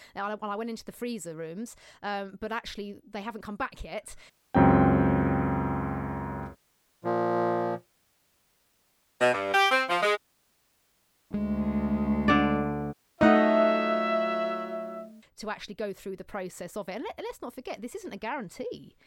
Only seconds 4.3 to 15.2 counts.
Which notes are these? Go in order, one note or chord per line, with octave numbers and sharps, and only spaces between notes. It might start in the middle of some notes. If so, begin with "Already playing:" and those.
C#2 F#2 C4 G5
A#2 F3
B2
G2
G4
C4
F3
G#3
D2 G#3
D3 D5
F#3 A3 D#4 F4 D#5 E5 F#5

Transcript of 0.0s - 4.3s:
When I went into the freezer rooms, um, but actually they haven't come back yet